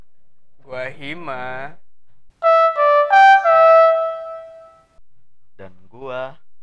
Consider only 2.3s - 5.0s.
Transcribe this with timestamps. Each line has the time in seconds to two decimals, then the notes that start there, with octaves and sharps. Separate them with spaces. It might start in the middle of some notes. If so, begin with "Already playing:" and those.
2.44 E5
2.77 D5
3.11 G5
3.45 E5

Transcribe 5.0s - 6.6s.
Dan gua